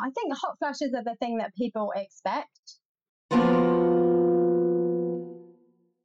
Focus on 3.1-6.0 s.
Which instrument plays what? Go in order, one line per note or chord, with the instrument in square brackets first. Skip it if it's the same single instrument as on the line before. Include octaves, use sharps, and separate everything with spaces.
[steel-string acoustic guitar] F3 G3 A#3 B3 F4 F#4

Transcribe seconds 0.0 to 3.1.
I think hot flashes are the thing that people expect.